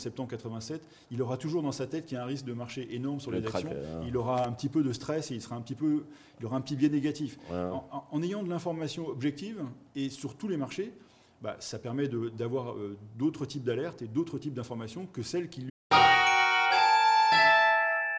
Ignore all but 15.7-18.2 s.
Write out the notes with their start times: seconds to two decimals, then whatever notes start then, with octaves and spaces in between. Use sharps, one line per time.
15.91 F#4 A#4 G5 D#6
16.27 D7
16.72 G#5 A5 G#6
17.32 E5 A6 E7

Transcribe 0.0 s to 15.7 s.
septembre 87, il aura toujours dans sa tête qu'il y a un risque de marché énorme sur les actions. Hein. Il aura un petit peu de stress et il sera un petit peu, il aura un petit biais négatif. En, ayant de l'information objective et sur tous les marchés, bah, ça permet d'avoir euh, d'autres types d'alertes et d'autres types d'informations que celles qu'il